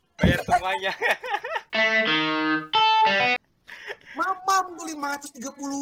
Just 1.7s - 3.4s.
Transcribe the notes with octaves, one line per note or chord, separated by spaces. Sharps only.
A3
D#3
A4
G3
B3